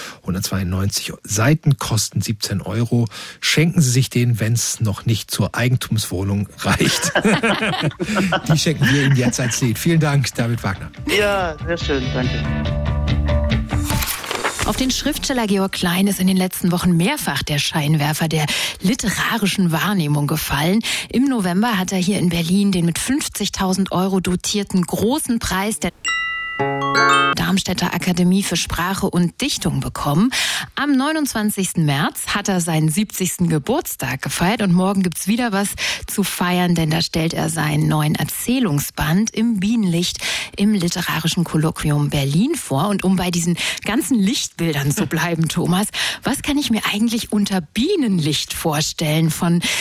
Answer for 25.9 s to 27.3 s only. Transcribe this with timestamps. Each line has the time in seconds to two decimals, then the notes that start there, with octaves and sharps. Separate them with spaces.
26.05 E6 B6 F7
26.59 C#3
26.82 C#6
26.95 F4 A4 C#5 F6 G6 C#7
27.09 D#6 E7 G7